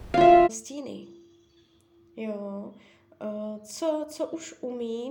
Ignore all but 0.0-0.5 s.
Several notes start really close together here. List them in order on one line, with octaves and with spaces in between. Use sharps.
F5 F4 E5